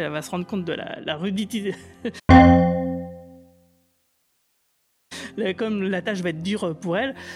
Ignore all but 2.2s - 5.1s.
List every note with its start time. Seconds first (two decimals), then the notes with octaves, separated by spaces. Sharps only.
2.29 F2 C4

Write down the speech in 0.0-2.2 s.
elle va se rendre compte de la, rudité,